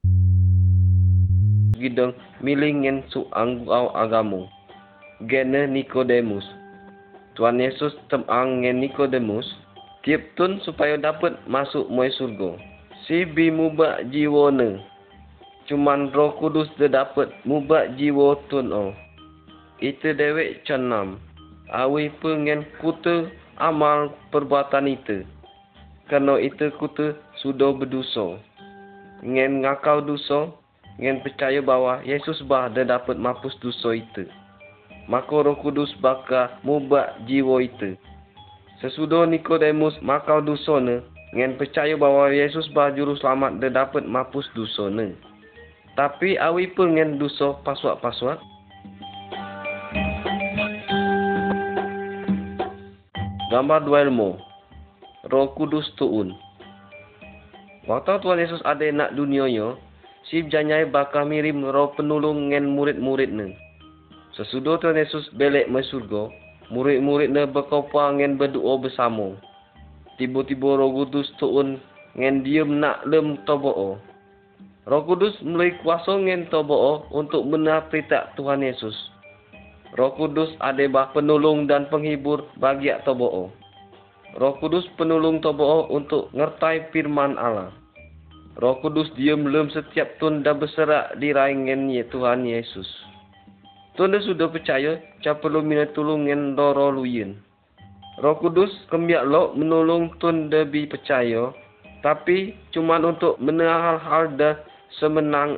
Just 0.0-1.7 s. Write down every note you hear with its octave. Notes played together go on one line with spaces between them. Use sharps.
F#2
F#2
G#2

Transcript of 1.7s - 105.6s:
gidong miling ngen su anggau agamu. Gene Nikodemus. Tuhan Yesus temang ngen Nikodemus tiap tun supaya dapat masuk moy surga si bi mubak jiwa ne. Cuman roh kudus dia dapat mubak jiwa tun o. Itu dewek cenam. Awi pengen kutu amal perbuatan itu. Kerana itu kutu sudah berdosa. Ngen ngakau dosa, ngen percaya bahawa Yesus bah dia dapat mampus dosa itu. Maka roh kudus bakal mubak jiwa itu. Sesudah Nikodemus makau dosa ne, Ngen percaya bahawa Yesus bah juru selamat dia dapat mampus dosa ne. Tapi awi pun ngen dosa paswak-paswak. Gambar dua ilmu. Roh Kudus tuun. Waktu Tuhan Yesus ada nak dunia yo, si janyai bakal mirim roh penulung ngen murid-murid ne. Sesudah Tuhan Yesus belek mai surga, murid-murid ne berkopa ngen berdoa bersama tiba-tiba roh kudus tuun ngen diem nak lem tobo Roh kudus mulai kuasa ngen tobo untuk benar perintah Tuhan Yesus. Roh kudus adebah penolong dan penghibur bagi tobo Roh kudus penolong tobo untuk ngertai firman Allah. Roh kudus diem lem setiap tun dah berserak di raingen ye Tuhan Yesus. Tun sudah percaya, cap perlu minat tulung ngen doro luyen. Roh Kudus kembiak lo menolong tun debi percaya, tapi cuma untuk menang hal-hal dah semenang